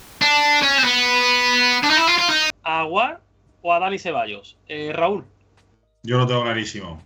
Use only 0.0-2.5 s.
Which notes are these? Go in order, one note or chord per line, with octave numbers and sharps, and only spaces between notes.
D4
C#4
C4
B3
D4
D#4
E4
F4
F4
D#4